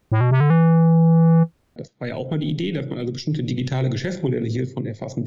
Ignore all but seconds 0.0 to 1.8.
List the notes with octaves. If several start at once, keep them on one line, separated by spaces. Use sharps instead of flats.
A2
B2
C3
D3
E3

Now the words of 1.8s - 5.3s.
Das war ja auch mal die Idee, dass man also bestimmte digitale Geschäftsmodelle hiervon erfassen